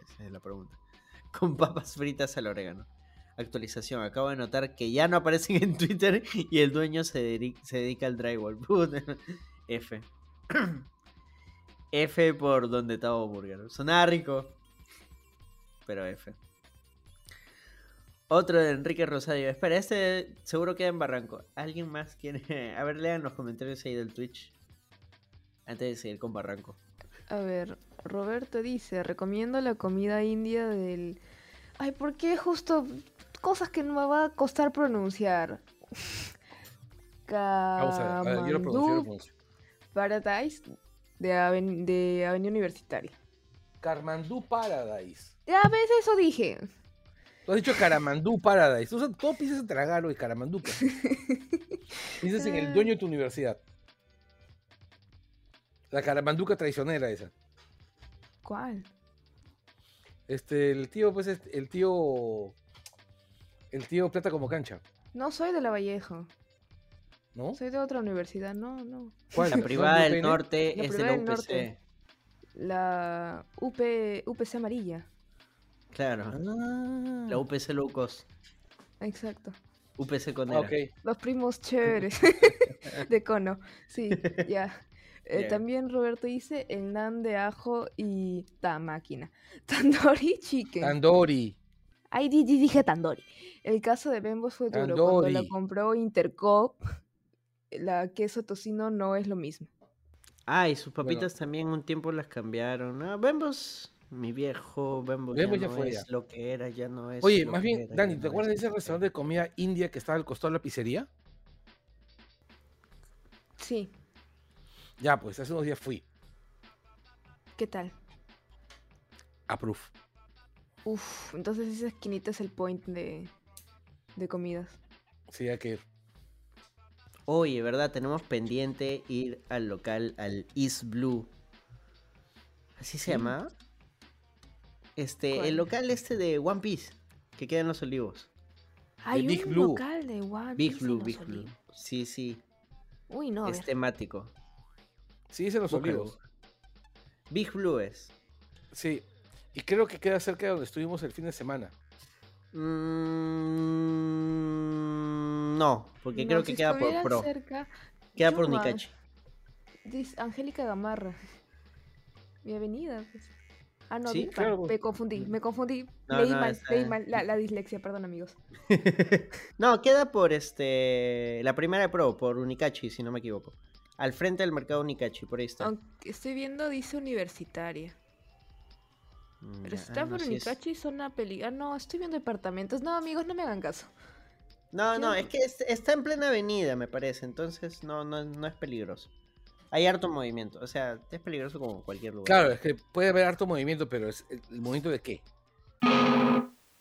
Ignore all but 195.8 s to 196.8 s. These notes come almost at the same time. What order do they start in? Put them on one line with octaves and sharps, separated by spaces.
B3 G#4 A#3 C5